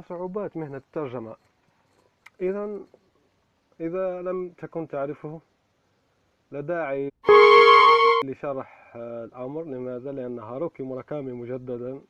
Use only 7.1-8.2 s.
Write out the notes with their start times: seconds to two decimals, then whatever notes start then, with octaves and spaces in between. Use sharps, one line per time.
7.29 G#4 A#4 C6 C#6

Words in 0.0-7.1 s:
صعوبات مهنة الترجمة. إذا إذا لم تكن تعرفه لا داعي